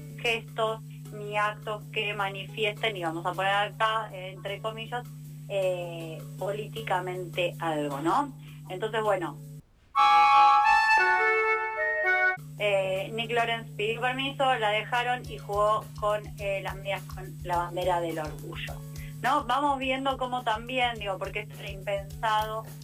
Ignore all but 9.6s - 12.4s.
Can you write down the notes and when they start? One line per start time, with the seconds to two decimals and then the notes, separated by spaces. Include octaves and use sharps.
9.95 G#5 C#6 D6 E6
10.64 A5
11.00 F#4
11.17 A4
11.75 D#5
12.03 F#4 F#5